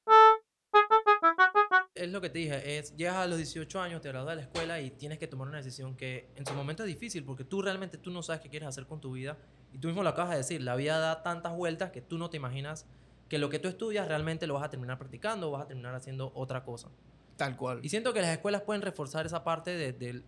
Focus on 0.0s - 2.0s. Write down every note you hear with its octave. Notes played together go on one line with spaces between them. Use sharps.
A4
G#4
A4
G#4
E4
F#4
G#4
F#4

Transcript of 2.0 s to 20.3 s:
es lo que te dije, es llegas a los 18 años, te gradúas de la escuela y tienes que tomar una decisión que en su momento es difícil porque tú realmente tú no sabes qué quieres hacer con tu vida y tú mismo lo acabas de decir, la vida da tantas vueltas que tú no te imaginas que lo que tú estudias realmente lo vas a terminar practicando o vas a terminar haciendo otra cosa. tal cual. Y siento que las escuelas pueden reforzar esa parte de- del-